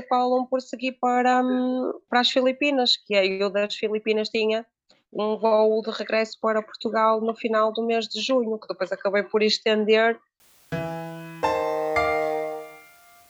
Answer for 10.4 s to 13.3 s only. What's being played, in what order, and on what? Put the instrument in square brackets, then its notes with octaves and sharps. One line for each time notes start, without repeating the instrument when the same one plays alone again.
[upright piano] E3
[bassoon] D#3 [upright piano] C5 A5
[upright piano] F5 D6 C7